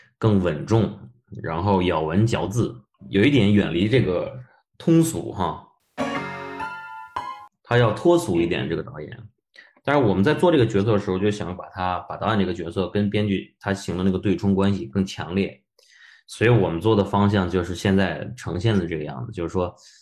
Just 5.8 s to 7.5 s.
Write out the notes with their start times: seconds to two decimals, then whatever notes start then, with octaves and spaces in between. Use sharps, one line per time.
5.98 A1 D2 A#3 C#4 C#5
6.15 F#2 C#3 D6 G#6 C7
6.60 A5 B5 F6
7.16 G#5 B5 C6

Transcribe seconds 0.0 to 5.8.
更稳重，然后咬文嚼字，有一点远离这个通俗哈，